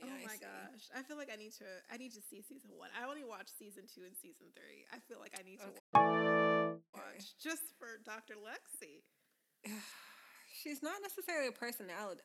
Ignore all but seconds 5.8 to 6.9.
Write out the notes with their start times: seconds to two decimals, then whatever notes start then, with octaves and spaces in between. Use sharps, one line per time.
5.95 E3 A3 D5 G#5 C#6